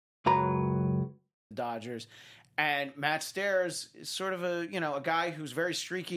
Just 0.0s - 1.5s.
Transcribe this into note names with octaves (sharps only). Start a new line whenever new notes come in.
C#2 F#2 F#3 B4 A#5